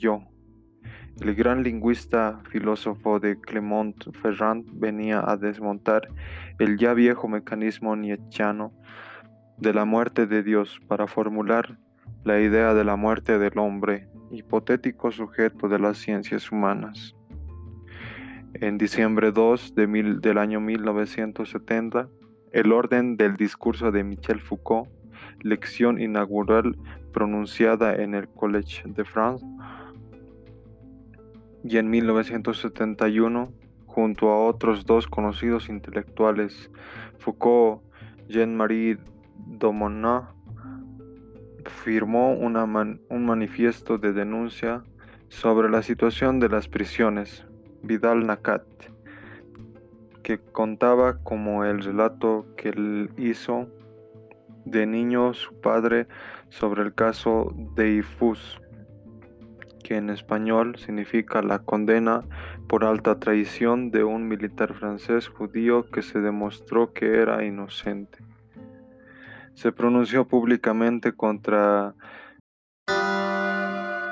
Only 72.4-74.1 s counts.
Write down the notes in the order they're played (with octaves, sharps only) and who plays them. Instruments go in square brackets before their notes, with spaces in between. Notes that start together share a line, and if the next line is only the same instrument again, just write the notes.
[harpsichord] G3 [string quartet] F4 D5 [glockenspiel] D#6 A6 B6 [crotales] F#6